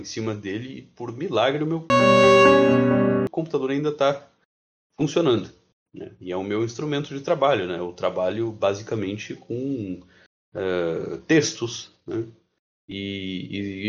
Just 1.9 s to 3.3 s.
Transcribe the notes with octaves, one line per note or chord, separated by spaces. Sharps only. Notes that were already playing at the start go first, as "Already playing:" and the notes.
Already playing: B2 C#5
G3
G4
C#4
B2
G3